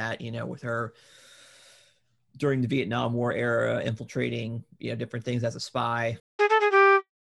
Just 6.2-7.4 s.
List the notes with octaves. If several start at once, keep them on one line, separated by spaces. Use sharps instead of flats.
G#4
A4
G#4
G4